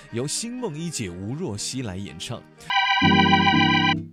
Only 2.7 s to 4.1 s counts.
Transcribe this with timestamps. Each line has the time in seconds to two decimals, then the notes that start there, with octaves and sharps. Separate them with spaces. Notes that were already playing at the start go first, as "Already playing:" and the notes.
Already playing: G5 B5
3.01 F#2 E3 G3 A#3
3.52 G2 E3 A#3 E4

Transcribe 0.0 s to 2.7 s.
由星梦一姐吴若希来演唱。